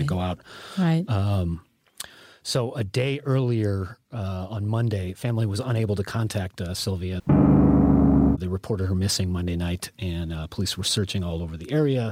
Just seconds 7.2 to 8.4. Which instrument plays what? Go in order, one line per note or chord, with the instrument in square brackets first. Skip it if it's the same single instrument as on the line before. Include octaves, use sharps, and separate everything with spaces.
[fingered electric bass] C#2 D3 G3 D4